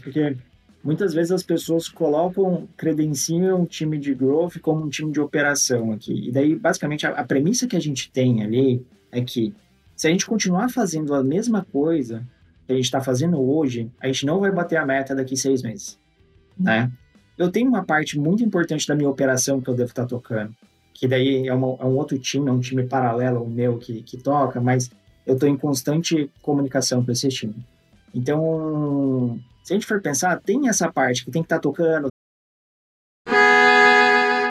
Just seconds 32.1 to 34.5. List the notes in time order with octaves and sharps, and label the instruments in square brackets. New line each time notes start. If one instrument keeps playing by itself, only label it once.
[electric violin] B3 G#4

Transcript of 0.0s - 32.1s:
Porque muitas vezes as pessoas colocam, credenciam um time de growth como um time de operação aqui. E daí, basicamente, a, a premissa que a gente tem ali é que se a gente continuar fazendo a mesma coisa que a gente está fazendo hoje, a gente não vai bater a meta daqui seis meses, né? Eu tenho uma parte muito importante da minha operação que eu devo estar tocando, que daí é, uma, é um outro time, é um time paralelo ao meu que, que toca, mas eu estou em constante comunicação com esse time. Então, se a gente for pensar, tem essa parte que tem que estar tá tocando,